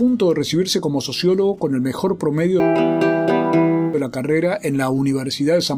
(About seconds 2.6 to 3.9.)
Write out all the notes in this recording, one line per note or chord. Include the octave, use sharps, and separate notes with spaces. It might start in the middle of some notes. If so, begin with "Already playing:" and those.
Already playing: E3 G4
G3 B3
E3 G4
G3 B3
E3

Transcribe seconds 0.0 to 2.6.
punto de recibirse como sociólogo con el mejor promedio